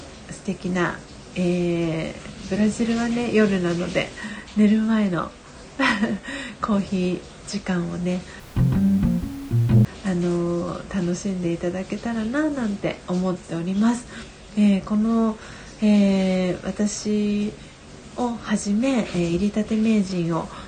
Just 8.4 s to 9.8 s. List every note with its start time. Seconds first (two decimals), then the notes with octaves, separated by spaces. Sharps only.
8.56 C3 F3
8.72 F#2 G3
9.03 F3 A#3
9.22 C#4
9.51 A#2
9.69 A#2 G#3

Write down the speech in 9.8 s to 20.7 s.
あの楽しんでいただけたらななんて思っております。えー、この、えー、私をはじめ、えー、入りたて名人を、